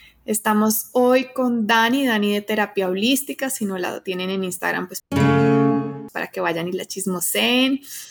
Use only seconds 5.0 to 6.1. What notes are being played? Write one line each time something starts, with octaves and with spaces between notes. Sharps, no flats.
C#3 A3 C#4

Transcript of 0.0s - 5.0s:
Estamos hoy con Dani, Dani de Terapia Holística, si no la tienen en Instagram, pues